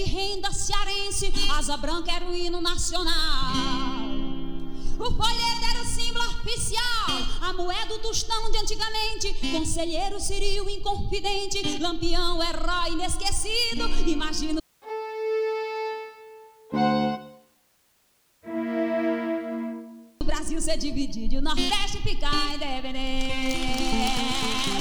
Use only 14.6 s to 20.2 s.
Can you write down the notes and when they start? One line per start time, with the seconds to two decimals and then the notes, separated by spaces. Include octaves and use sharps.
14.85 A4
16.73 D2 C5 F#5
18.47 A#3 E4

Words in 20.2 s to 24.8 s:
o Brasil ser dividido e o Nordeste ficar independente.